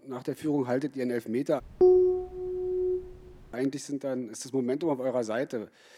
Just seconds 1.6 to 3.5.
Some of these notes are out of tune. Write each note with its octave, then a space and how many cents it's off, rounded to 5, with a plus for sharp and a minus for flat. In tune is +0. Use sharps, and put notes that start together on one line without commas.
F#4 -20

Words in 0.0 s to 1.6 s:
Nach der Führung haltet ihr einen Elfmeter.